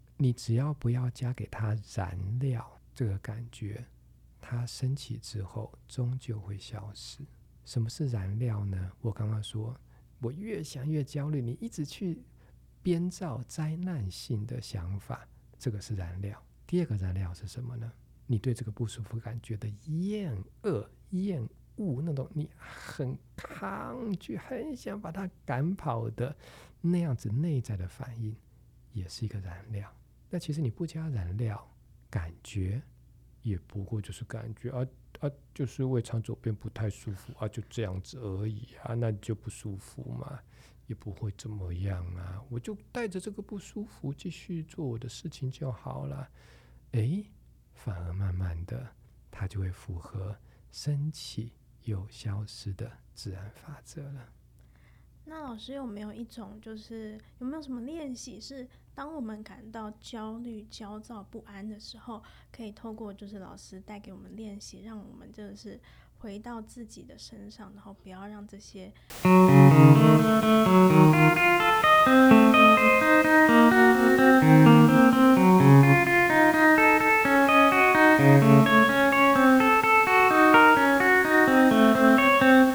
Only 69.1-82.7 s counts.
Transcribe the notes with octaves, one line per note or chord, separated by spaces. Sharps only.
F#3
C#3
D#3
A3
A3
A3
F#3
D#3
F4
F4
A4
D#5
C4
A3
D#5
C5
D#4
D#4
A#3
F#4
C4
C4
D#3
A#3
C4
C4
F#3
C#3
F4
F4
D#4
D#4
A4
A4
C#4
D#5
F#4
D#4
C#3
A3
C#5
C#4
C#5
C4
A4
A4
F#4
D#4
A#4
C#4
F#4
D#4
C4
A3
C4
C#5
C4